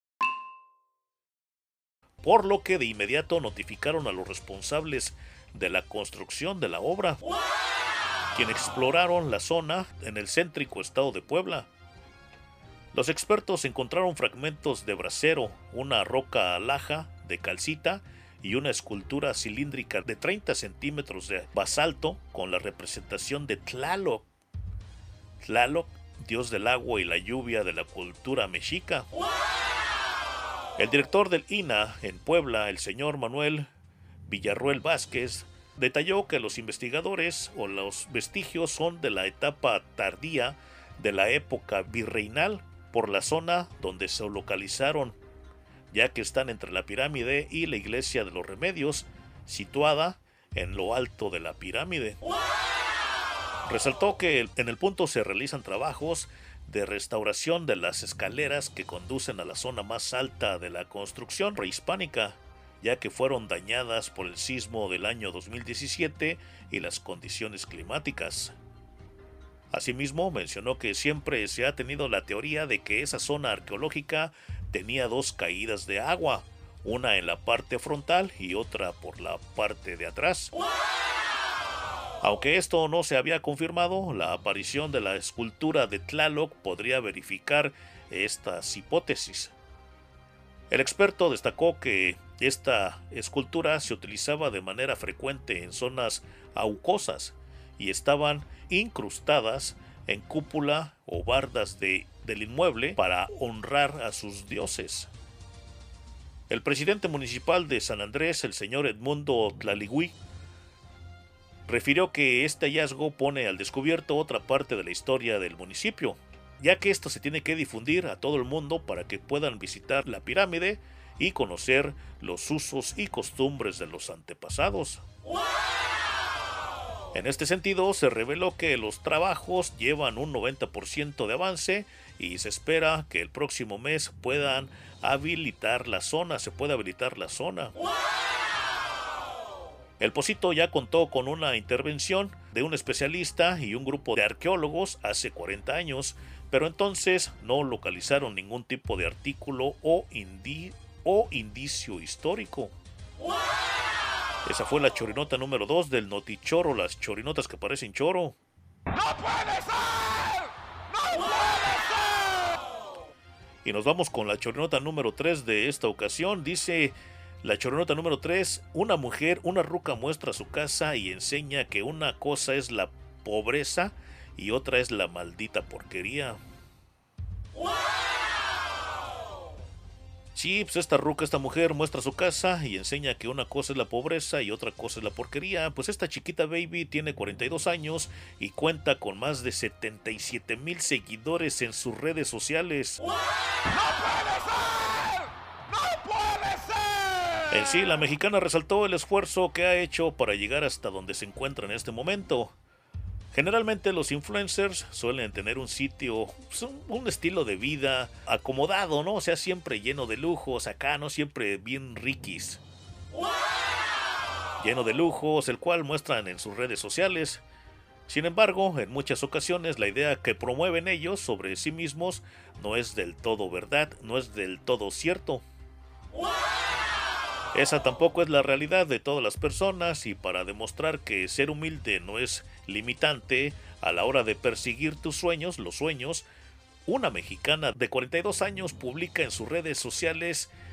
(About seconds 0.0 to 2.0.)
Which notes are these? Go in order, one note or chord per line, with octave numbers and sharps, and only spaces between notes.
C6 E7 F7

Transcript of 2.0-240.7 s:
por lo que de inmediato notificaron a los responsables de la construcción de la obra, quienes exploraron la zona en el céntrico estado de Puebla. Los expertos encontraron fragmentos de brasero, una roca laja de calcita y una escultura cilíndrica de 30 centímetros de basalto con la representación de Tlaloc. Tlaloc, dios del agua y la lluvia de la cultura mexica. El director del INA en Puebla, el señor Manuel Villarruel Vázquez, detalló que los investigadores o los vestigios son de la etapa tardía de la época virreinal por la zona donde se localizaron ya que están entre la pirámide y la iglesia de los remedios, situada en lo alto de la pirámide. Resaltó que en el punto se realizan trabajos de restauración de las escaleras que conducen a la zona más alta de la construcción prehispánica, ya que fueron dañadas por el sismo del año 2017 y las condiciones climáticas. Asimismo, mencionó que siempre se ha tenido la teoría de que esa zona arqueológica tenía dos caídas de agua, una en la parte frontal y otra por la parte de atrás. Aunque esto no se había confirmado, la aparición de la escultura de Tlaloc podría verificar estas hipótesis. El experto destacó que esta escultura se utilizaba de manera frecuente en zonas aucosas y estaban incrustadas en cúpula o bardas de, del inmueble para honrar a sus dioses. El presidente municipal de San Andrés, el señor Edmundo Tlaligüí, refirió que este hallazgo pone al descubierto otra parte de la historia del municipio, ya que esto se tiene que difundir a todo el mundo para que puedan visitar la pirámide y conocer los usos y costumbres de los antepasados. En este sentido, se reveló que los trabajos llevan un 90% de avance y se espera que el próximo mes puedan habilitar la zona, se pueda habilitar la zona. El Pocito ya contó con una intervención de un especialista y un grupo de arqueólogos hace 40 años, pero entonces no localizaron ningún tipo de artículo o, o indicio histórico. Esa fue la chorinota número 2 del Notichoro, las chorinotas que parecen choro. ¡No puede ser! ¡No puede ser! Y nos vamos con la chorinota número 3 de esta ocasión. Dice la chorinota número 3, una mujer, una ruca muestra su casa y enseña que una cosa es la pobreza y otra es la maldita porquería. Sí, pues esta ruca, esta mujer muestra su casa y enseña que una cosa es la pobreza y otra cosa es la porquería. Pues esta chiquita baby tiene 42 años y cuenta con más de 77 mil seguidores en sus redes sociales. ¡No puede ser! ¡No puede ser! En sí, la mexicana resaltó el esfuerzo que ha hecho para llegar hasta donde se encuentra en este momento. Generalmente los influencers suelen tener un sitio, pues, un estilo de vida acomodado, ¿no? O sea, siempre lleno de lujos, acá, ¿no? Siempre bien riquis. Lleno de lujos, el cual muestran en sus redes sociales. Sin embargo, en muchas ocasiones la idea que promueven ellos sobre sí mismos no es del todo verdad, no es del todo cierto. Esa tampoco es la realidad de todas las personas y para demostrar que ser humilde no es limitante a la hora de perseguir tus sueños, los sueños, una mexicana de 42 años publica en sus redes sociales